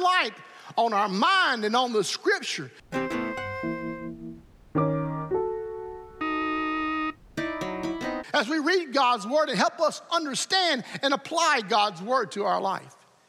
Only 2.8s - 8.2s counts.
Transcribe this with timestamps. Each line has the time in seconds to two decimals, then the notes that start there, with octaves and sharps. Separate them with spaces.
2.92 E3 C4 G4 C5
3.10 A3 B3 E4
3.37 G2 F#5
3.63 E3 A#3 E4
4.75 D#3 C#4 D6
5.31 F#4 A4
6.21 D#4
7.37 D#4 E4 D5
7.61 F#3
7.83 E4 B5
8.01 B3 C4 D#4